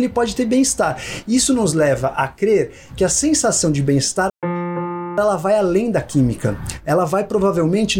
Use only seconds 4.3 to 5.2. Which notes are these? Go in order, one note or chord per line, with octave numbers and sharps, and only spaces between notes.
F3
F3